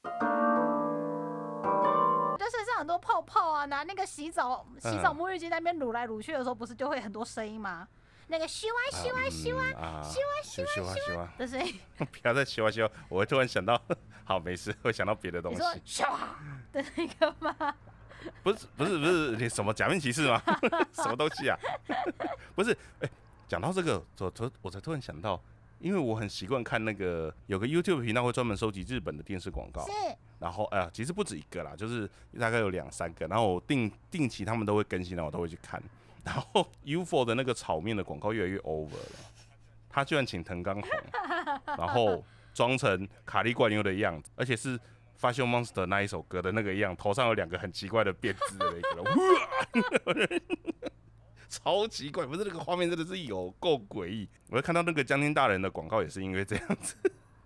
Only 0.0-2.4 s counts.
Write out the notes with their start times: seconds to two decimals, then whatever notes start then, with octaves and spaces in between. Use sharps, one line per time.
0.04 D#5 F5
0.20 A3 A#3 D4 D#4
0.56 E3
1.64 D#3 E3 G3
1.82 C#5 D5 C6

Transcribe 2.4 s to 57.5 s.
就身上很多泡泡啊，拿那个洗澡洗澡沐浴巾在那边撸来撸去的时候，不是就会很多声音吗？那个咻啊咻啊咻啊嗯啊，咻啊咻咻啊咻啊，的声音， 不要再咻啊咻啊，我会突然想到，好没事，会想到别的东你西。说咻啊的那个吗？不是不是不是，你什么假面骑士吗？什么东西啊？不是，哎、讲到这个，我突我才突然想到，因为我很习惯看那个有个 YouTube 频道会专门收集日本的电视广告，是 然后哎呀，其实不止一个啦，就是大概有两三个，然后我定定期他们都会更新的，我都会去看。然后 UFO 的那个炒面的广告越来越 over 了，他居然请藤冈弘，然后装成卡利冠优的样子，而且是 Fashion Monster 那一首歌的那个样，头上有两个很奇怪的辫子的那个，超奇怪，不是那个画面真的是有够诡异。我看到那个江天大人的广告也是因为这样子，